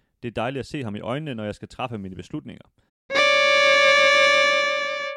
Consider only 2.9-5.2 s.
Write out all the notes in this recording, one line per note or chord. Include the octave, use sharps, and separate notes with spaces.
C#5 D5